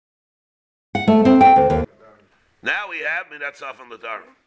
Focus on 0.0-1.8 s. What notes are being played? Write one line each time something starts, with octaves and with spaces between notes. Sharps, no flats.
F#5
A3
C4
G5
D2
D#2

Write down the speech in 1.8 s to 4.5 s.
Now we have minat safin ledarim.